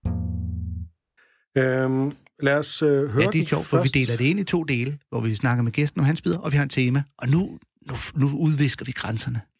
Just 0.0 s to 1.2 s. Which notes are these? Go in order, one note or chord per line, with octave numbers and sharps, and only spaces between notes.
E2 G#2 F3 A#3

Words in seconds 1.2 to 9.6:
Øh, lad os øh, høre Ja, det er sjovt, for vi deler det ind i to dele, hvor vi snakker med gæsten om hans bidder, og vi har en tema. Og nu, nu, nu udvisker vi grænserne.